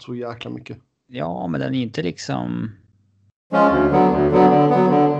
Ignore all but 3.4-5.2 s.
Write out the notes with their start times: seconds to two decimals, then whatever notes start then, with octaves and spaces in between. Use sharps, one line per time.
3.52 F3 G#3 C#4 F4
3.71 D2
3.91 D3 F#3 B3
4.11 D2
4.31 D3 F#3 B3
4.50 D3
4.70 F#3 B3
4.89 D3